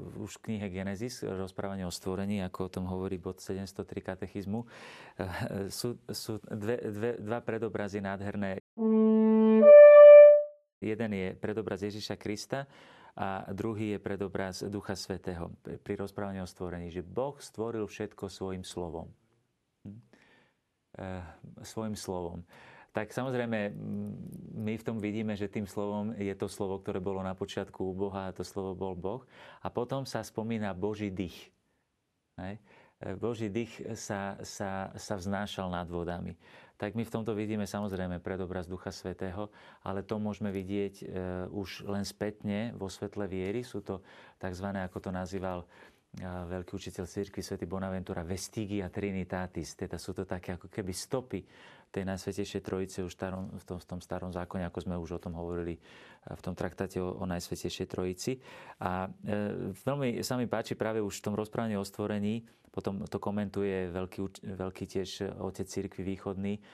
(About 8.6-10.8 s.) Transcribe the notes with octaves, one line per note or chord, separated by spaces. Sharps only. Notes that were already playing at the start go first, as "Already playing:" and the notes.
A3
D5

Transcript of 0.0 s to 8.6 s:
už v knihe Genesis, rozprávanie o stvorení, ako o tom hovorí bod 703 katechizmu. E, sú, sú dve, dve, dva predobrazy nádherné.